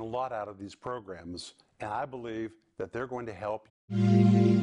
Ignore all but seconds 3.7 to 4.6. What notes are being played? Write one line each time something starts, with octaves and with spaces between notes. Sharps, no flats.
A2 G3 F4 F5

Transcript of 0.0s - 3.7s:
lot out of these programs, and I believe that they're going to help